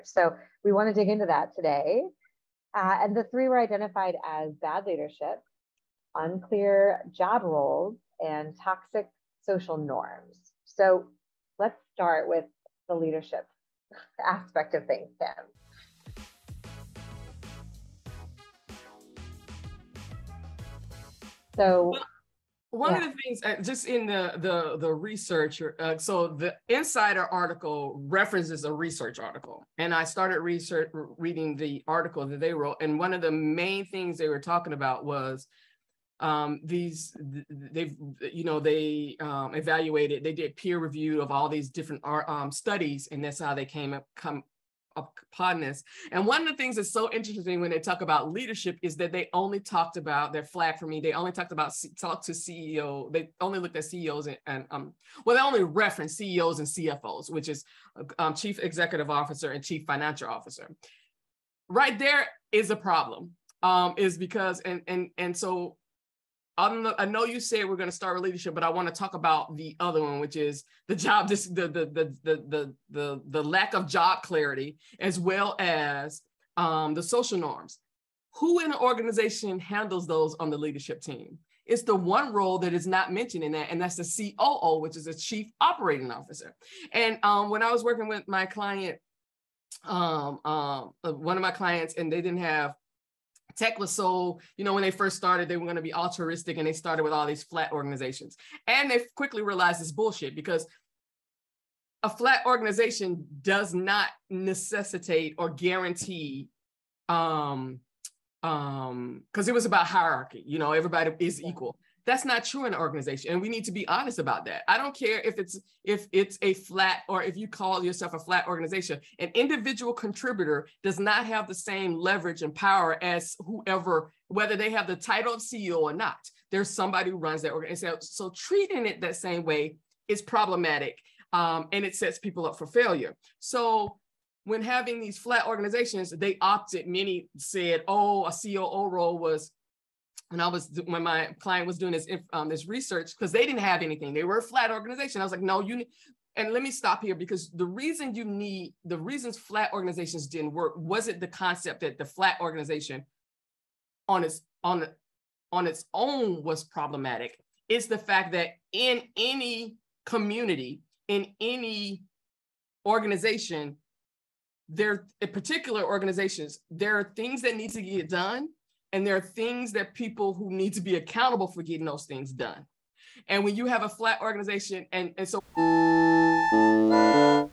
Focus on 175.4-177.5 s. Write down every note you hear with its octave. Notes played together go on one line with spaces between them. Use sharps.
E3 G#5 A5
A2
D4 B4 F5
D3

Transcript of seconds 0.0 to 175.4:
So we want to dig into that today. Uh, and the three were identified as bad leadership, unclear job roles, and toxic social norms. So let's start with the leadership aspect of things, Tim. So, One Yeah. of the things, uh, just in the the the research, uh, so the Insider article references a research article, and I started research reading the article that they wrote, and one of the main things they were talking about was um, these they've you know they um, evaluated, they did peer review of all these different um, studies, and that's how they came up come upon this. And one of the things that's so interesting when they talk about leadership is that they only talked about their flag for me. They only talked about talk to CEO. They only looked at CEOs and, and um well they only referenced CEOs and CFOs, which is um, chief executive officer and chief financial officer. Right there is a problem. Um, is because and and and so I'm, I know you said we're going to start with leadership, but I want to talk about the other one, which is the job, this, the, the, the, the, the, the, the lack of job clarity, as well as um, the social norms. Who in an organization handles those on the leadership team? It's the one role that is not mentioned in that, and that's the COO, which is a chief operating officer. And um, when I was working with my client, um, um, uh, one of my clients, and they didn't have tech was so you know when they first started they were going to be altruistic and they started with all these flat organizations. And they quickly realized this bullshit because a flat organization does not necessitate or guarantee um um because it was about hierarchy you know everybody is equal that's not true in an organization and we need to be honest about that. I don't care if it's if it's a flat or if you call yourself a flat organization an individual contributor does not have the same leverage and power as whoever whether they have the title of ceo or not. There's somebody who runs that organization so treating it that same way is problematic um, and it sets people up for failure. So when having these flat organizations, they opted, many said, oh, a COO role was when I was when my client was doing this um, this research because they didn't have anything. They were a flat organization. I was like, no, you and let me stop here because the reason you need the reasons flat organizations didn't work wasn't the concept that the flat organization on its on on its own was problematic. It's the fact that in any community, in any organization, there particular organizations, there are things that need to get done, and there are things that people who need to be accountable for getting those things done. And when you have a flat organization, and, and so